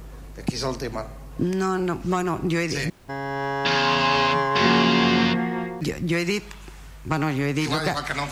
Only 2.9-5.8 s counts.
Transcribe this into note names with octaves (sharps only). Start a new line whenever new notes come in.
C#3
E2 C6
F#2 F3 A#3 F#4